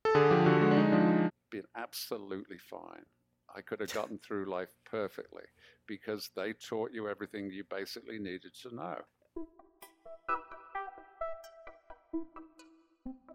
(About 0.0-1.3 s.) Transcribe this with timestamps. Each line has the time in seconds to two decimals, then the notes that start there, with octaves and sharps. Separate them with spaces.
0.05 A4
0.15 D3 G#4
0.31 F3 G4
0.46 D3 F#4
0.61 G#3 F#4
0.71 D4
0.77 G#3 D#4
0.92 F3 D4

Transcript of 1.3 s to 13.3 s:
been absolutely fine. I could have gotten through life perfectly because they taught you everything you basically needed to know.